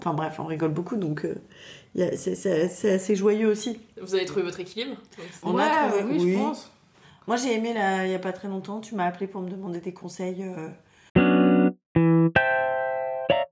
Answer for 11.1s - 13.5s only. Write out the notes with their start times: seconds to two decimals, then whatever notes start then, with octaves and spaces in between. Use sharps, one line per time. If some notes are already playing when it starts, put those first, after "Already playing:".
11.16 F#3 B3 C#4 D4
11.96 E3
12.36 C5 E5 G5 A5 G6
13.30 C#5 D5 E5 F5 A#5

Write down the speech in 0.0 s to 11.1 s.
Enfin bref, on rigole beaucoup. Donc, euh, c'est, assez joyeux aussi. Vous avez trouvé votre équilibre? On Ouais, a trouvé, oui, je pense. Moi, j'ai aimé, il y a pas très longtemps, tu m'as appelé pour me demander des conseils euh,